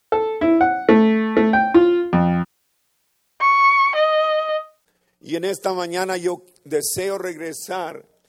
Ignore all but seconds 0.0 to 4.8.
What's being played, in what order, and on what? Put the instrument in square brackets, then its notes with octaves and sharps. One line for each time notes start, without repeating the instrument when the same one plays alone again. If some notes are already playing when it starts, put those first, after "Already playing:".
[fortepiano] A4
E4
F#5
A3
A3
G5
F4
F2
[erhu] C#6
D#5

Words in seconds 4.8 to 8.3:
Y en esta mañana yo deseo regresar